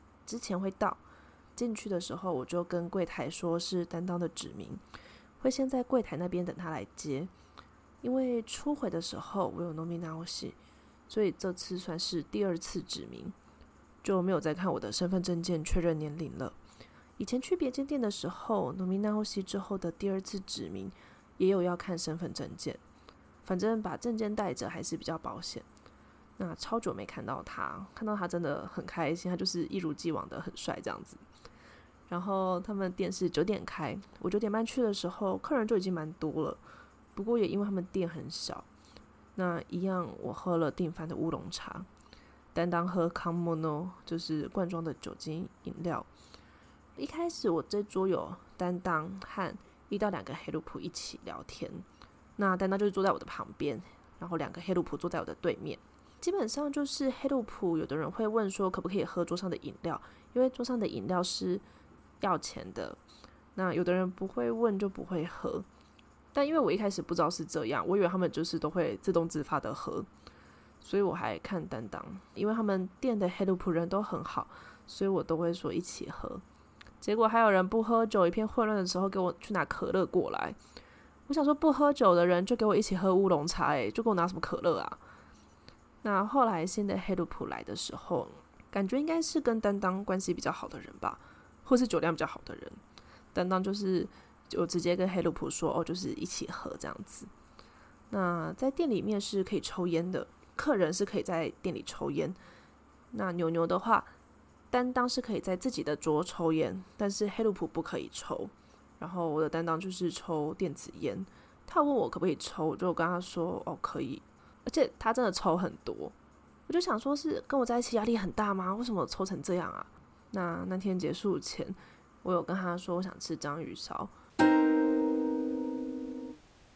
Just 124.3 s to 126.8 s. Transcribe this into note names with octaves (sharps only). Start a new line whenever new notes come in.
B3 C4 D#4 A#4 C5 A#5